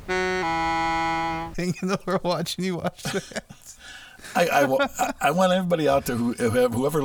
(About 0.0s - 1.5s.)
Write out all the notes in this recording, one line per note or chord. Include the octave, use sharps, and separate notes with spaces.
F#3
E3